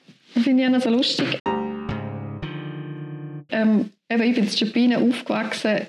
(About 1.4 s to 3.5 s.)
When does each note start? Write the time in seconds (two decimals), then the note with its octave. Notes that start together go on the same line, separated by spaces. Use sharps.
1.46 D2 G3 A#5
1.89 G#2 C#3
2.42 D3 D#3 F3